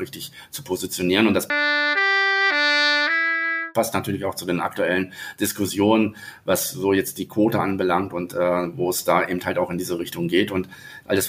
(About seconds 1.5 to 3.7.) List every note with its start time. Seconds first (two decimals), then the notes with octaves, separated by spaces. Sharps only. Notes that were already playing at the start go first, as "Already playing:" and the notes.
Already playing: D4
1.95 G4
2.51 D4
3.07 E4